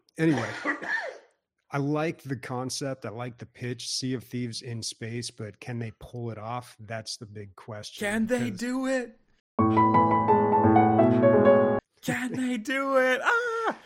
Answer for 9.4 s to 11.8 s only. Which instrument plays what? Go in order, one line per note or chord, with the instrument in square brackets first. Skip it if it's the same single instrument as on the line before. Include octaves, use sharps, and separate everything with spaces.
[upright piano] A2 C#6
B5
E3 B5
B5
G#3 A5
A5
A2
F#5
B2 E5
C#5
G#3
C#5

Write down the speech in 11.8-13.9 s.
Can they do it? Ah!